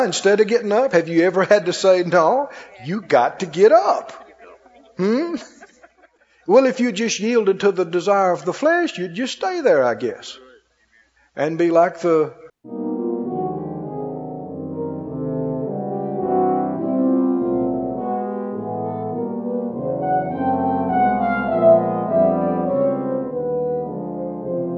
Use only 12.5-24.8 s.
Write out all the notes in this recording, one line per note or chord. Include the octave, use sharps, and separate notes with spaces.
B2 G3 A#3 D#4
F4
D#2 D3 F3 G#3 F#4
G4
D2 C3 D#3 F#3 G#4
A4
F#2 D#3 G3 C4
A#4
D2 C3 D#3 A4
C#2 B2 G3
G4
G2 E3 G3 C4 F#4
B2 G3 C4 E4
F4
C2 A#2 F#3 A3 C4
B2 G#3 B3 F#4
G4
A2 E3 G#3 B3 G#4
A4
B2 G3 A#3 A#4
B4
E2 C#3 F#3 C5
F#5
F#2 C#3 F#3 A3 C4 G5
G5
C2 B2 G#3 F#5
F5
A#2 F3 G#3 B3 E5
D#5
F2 D3 G3 B3 E5
D5
C#2 B2 G3 C4 C#5
C5
D#2 D3 G3 B3 B4
D2 D3 F3 G#3
C5
C#2 C3 F3 C5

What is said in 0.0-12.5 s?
Instead of getting up, have you ever had to say, no, you got to get up? Hmm? Well, if you just yielded to the desire of the flesh, you'd just stay there, I guess. And be like the